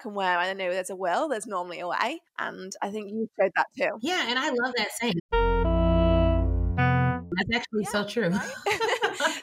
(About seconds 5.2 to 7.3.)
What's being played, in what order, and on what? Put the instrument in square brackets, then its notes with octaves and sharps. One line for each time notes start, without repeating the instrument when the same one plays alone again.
[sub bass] F1 [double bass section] F2 [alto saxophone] A#4
[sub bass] A1 [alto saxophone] E4
[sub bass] C3 [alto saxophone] B3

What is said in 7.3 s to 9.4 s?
That's actually yeah, so true. Right?